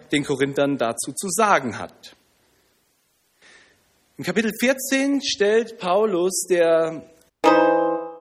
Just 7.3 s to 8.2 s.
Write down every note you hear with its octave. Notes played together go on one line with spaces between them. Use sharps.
E3 D#4 C5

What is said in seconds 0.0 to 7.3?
den Korinthern dazu zu sagen hat. In Kapitel 14 stellt Paulus der